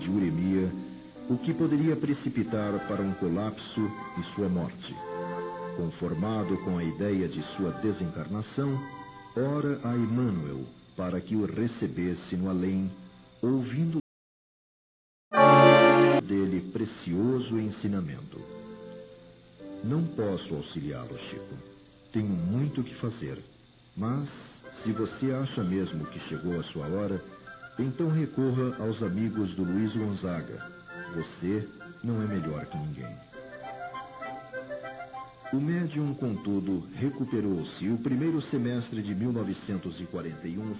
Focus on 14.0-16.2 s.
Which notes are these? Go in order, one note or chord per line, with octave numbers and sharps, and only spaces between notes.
C#3 A3 C#4 D4 F4 D5 G5